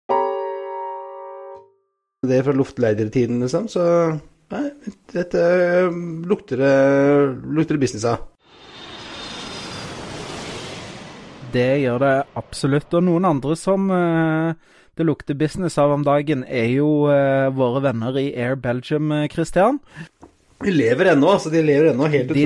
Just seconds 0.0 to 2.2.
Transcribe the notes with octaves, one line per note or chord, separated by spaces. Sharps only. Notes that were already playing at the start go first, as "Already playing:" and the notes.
G4 A4 C#5 A#5 B5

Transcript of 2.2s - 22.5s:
the day fra luftleidertiden, liksom. Så nei, dette uh, lukter det, lukter det business av. Det gjør det absolutt. Og noen andre som uh, det lukter business av om dagen, er jo uh, våre venner i Air Belgium, eh, Christian. De lever ennå, altså. De lever ennå helt utrolig.